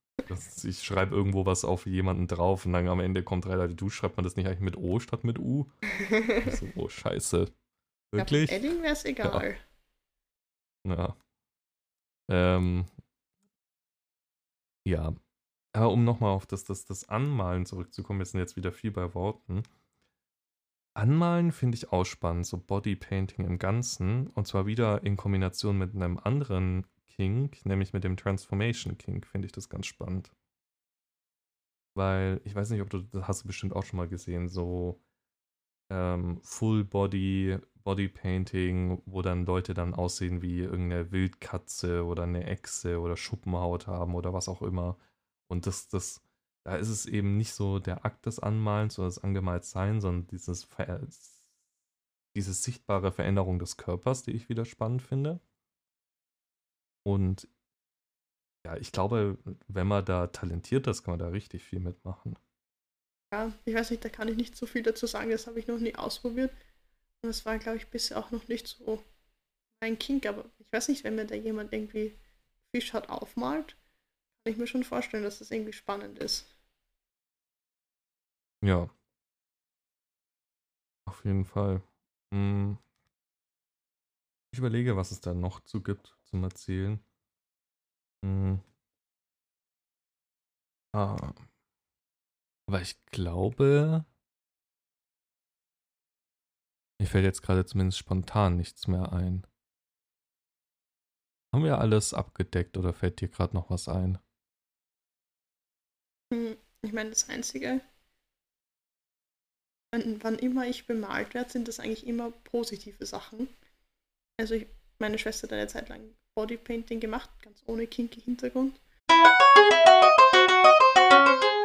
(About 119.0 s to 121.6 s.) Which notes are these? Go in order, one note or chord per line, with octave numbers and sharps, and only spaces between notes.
E4
F#5
C#5
G#4
E4
F#4
D#5
C5
F#4
F#4
D#5
C5
F#4
C#4
C5
G#4